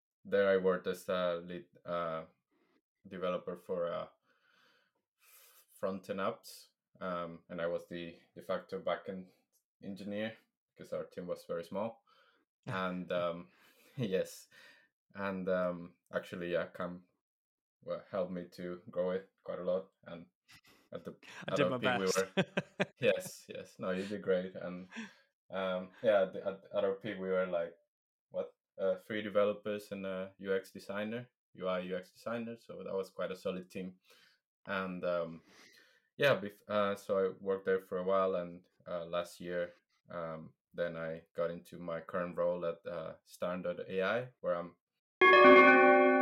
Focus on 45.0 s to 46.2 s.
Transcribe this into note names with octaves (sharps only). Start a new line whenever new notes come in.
F#4
D5
C4
F#4
C4